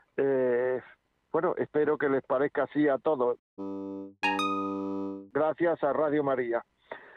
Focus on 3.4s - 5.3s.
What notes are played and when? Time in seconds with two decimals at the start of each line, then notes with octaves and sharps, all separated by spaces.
3.58 G2
4.23 G2 G#5 A#5
4.39 D#6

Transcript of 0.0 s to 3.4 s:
Eh, bueno, espero que les parezca así a todos.